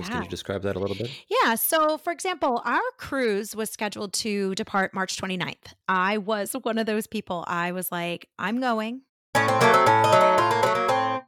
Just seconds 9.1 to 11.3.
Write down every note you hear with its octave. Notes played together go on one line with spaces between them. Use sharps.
A2 C#4
C4
F#3 A3 A#3
C4
A2 C#4
D#4
F#3 A3
D#4
A2 F4
A#3
F#3 A3 C4
A#3
A2 C4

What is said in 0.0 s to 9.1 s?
Yeah. can you describe that a little bit? Yeah so for example our cruise was scheduled to depart march 29th i was one of those people. I was like i'm going.